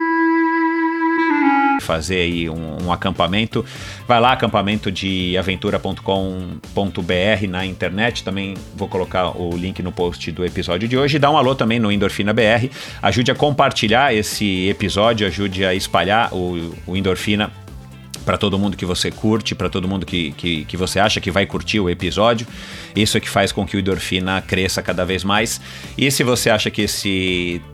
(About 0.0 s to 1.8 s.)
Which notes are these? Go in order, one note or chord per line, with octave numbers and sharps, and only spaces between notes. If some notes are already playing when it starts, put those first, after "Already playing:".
Already playing: E4
E4
D4
C#4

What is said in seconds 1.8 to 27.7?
fazer aí um, um acampamento, vai lá, acampamento de aventura.com.br na internet. Também vou colocar o link no post do episódio de hoje. Dá um alô também no Endorfina BR. Ajude a compartilhar esse episódio, ajude a espalhar o, o Endorfina para todo mundo que você curte, para todo mundo que, que, que, você acha que vai curtir o episódio. Isso é que faz com que o Endorfina cresça cada vez mais. E se você acha que esse